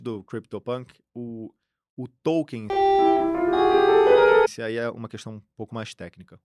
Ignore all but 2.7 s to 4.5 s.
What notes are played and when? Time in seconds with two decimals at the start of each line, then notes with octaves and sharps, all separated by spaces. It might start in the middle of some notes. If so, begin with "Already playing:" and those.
Already playing: F4 G4
2.99 E4
3.16 E4
3.34 F4
3.47 G4
3.52 F#4 G#4
3.71 G4
3.88 A4
4.07 B4
4.17 A#4
4.28 A4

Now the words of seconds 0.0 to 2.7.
do CryptoPunk, o, o token,